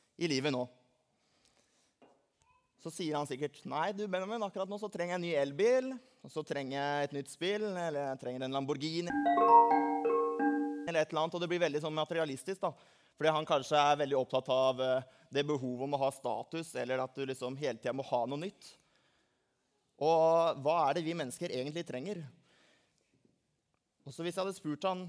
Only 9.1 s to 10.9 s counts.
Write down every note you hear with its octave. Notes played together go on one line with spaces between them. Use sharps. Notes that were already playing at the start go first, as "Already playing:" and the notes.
Already playing: D4
F5
G4 A#4
A#5
D4 G5
G4 A#4
D4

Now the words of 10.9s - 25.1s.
eller et eller annet, Og det blir veldig sånn materialistisk. da. Fordi han kanskje er veldig opptatt av eh, det behovet om å ha status, eller at du liksom hele tida må ha noe nytt. Og hva er det vi mennesker egentlig trenger? Og så hvis jeg hadde spurt han